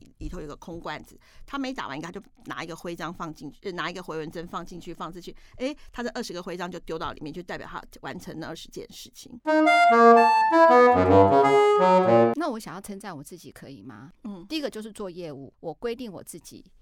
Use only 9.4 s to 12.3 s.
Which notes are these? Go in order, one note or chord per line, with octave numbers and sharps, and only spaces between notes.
D#4
F5
A#3
A5
E4
B3
F#2
G2
C#3
G#4
F#3
A#2